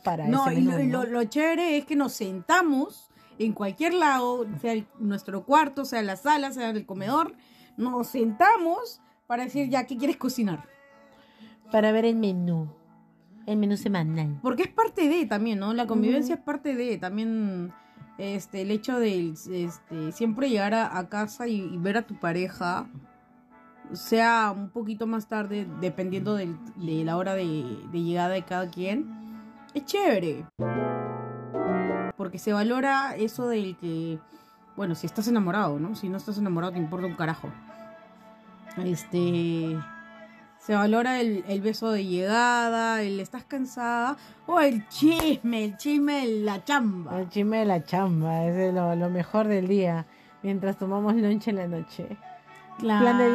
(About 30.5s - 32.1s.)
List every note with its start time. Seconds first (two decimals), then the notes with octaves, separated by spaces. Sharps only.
30.59 B2 A3 F4 A4 C5 D5
30.75 B3 G#4 A4 E5
31.06 A4
31.54 D4 D#4 F#4 G4 A#4 E5
31.67 F#3 D#5 F5
31.86 D4 F4 G4 A4 A#4 D5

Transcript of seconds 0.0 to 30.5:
para No, ese y menú. lo, y ¿no? lo, lo chévere es que nos sentamos en cualquier lado, sea el- nuestro cuarto, sea la sala, sea el comedor, nos sentamos para decir ya, ¿qué quieres cocinar? Para ver el menú. El menú semanal. Porque es parte de también, ¿no? La convivencia es parte de también este el hecho de este, siempre llegar a, casa y, y ver a tu pareja, sea un poquito más tarde, dependiendo del- de la hora de, de llegada de cada quien, es chévere,